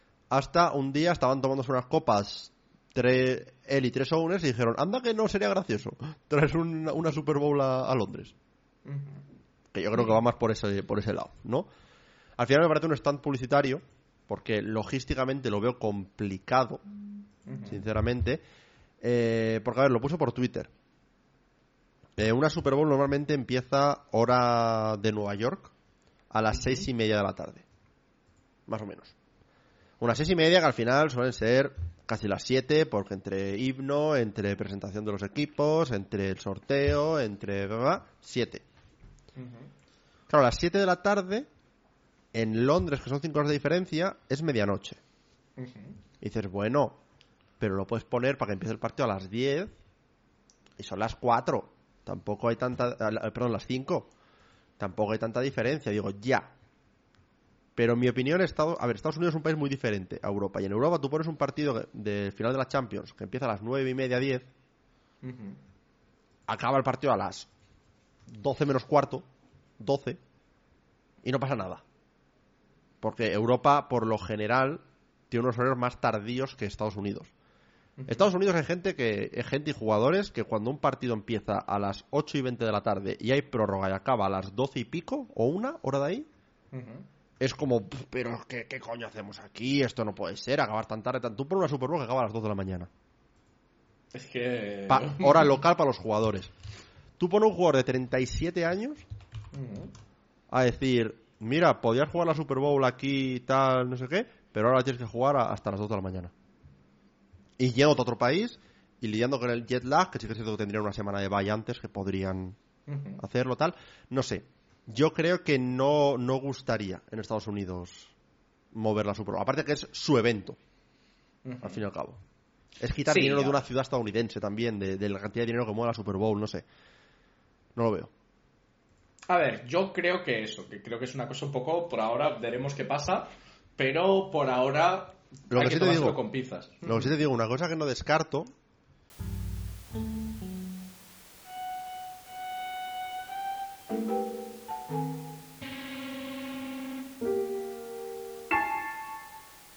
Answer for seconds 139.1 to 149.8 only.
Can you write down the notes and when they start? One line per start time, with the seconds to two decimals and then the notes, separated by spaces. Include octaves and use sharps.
139.19 A#1 E2 G2
139.91 G#1 D2 G#2 A3
140.42 F#3
141.48 F#5
142.29 F#5
143.31 G5
143.89 G#3 A3 C#4 E4 A4 A#4
144.08 G4 A#4 B4 G5
144.68 F#5 A5
144.89 D#3 C4 A4 A#4 F#5 G#5
145.62 C4 C#4
147.21 A#3 G4
148.51 G#5 A5 C#6 A6 C7 E7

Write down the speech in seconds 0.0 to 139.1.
hasta un día estaban tomándose unas copas tres, él y tres owners y dijeron, anda que no sería gracioso traer una, Super Bowl a, Londres. Que yo creo que va más por ese, por ese lado, ¿no? Al final me parece un stand publicitario, porque logísticamente lo veo complicado, sinceramente. Eh, porque, a ver, lo puso por Twitter. Eh, una Super Bowl normalmente empieza hora de Nueva York a las seis y media de la tarde. Más o menos. Unas seis y media que al final suelen ser casi las siete, porque entre himno, entre presentación de los equipos, entre el sorteo, entre... siete. Claro, a las siete de la tarde, en Londres, que son cinco horas de diferencia, es medianoche. Y dices, bueno, pero lo puedes poner para que empiece el partido a las diez y son las cuatro. Tampoco hay tanta. Perdón, las 5. Tampoco hay tanta diferencia. Digo, ya. Pero en mi opinión, Estados, a ver, Estados Unidos es un país muy diferente a Europa. Y en Europa tú pones un partido de final de la Champions que empieza a las 9 y media, 10. Acaba el partido a las 12 menos cuarto, 12. Y no pasa nada. Porque Europa, por lo general, tiene unos horarios más tardíos que Estados Unidos. Estados Unidos hay gente que hay gente y jugadores que cuando un partido empieza a las 8 y 20 de la tarde y hay prórroga y acaba a las 12 y pico o una hora de ahí, es como, pero ¿qué, ¿qué, coño hacemos aquí? Esto no puede ser, acabar tan tarde. Tan... Tú por una Super Bowl que acaba a las 2 de la mañana. Es que... hora local para los jugadores. Tú pones un jugador de 37 años a decir, mira, podías jugar la Super Bowl aquí tal, no sé qué, pero ahora tienes que jugar hasta las 2 de la mañana y yendo a otro país y lidiando con el jet lag, que sí que es cierto que tendrían una semana de vaya antes, que podrían hacerlo tal. No sé. Yo creo que no, no gustaría en Estados Unidos mover la Super Bowl. Aparte que es su evento, al fin y al cabo. Es quitar dinero de una ciudad estadounidense también, de, de, la cantidad de dinero que mueve la Super Bowl, no sé. No lo veo. A ver, yo creo que eso, que creo que es una cosa un poco, por ahora veremos qué pasa, pero por ahora Lo hay que sí te digo- con. Lo que sí te digo, una cosa que no descarto